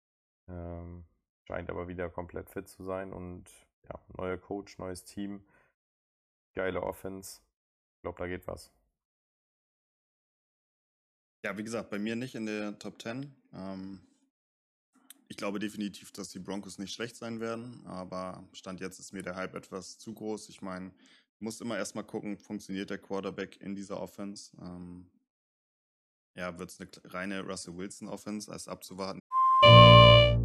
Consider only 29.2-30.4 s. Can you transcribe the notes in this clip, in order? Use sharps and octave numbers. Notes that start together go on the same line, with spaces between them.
C6
A#1 D5